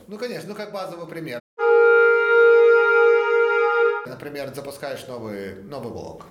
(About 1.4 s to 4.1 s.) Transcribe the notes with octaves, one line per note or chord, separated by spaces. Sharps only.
G#4 A#4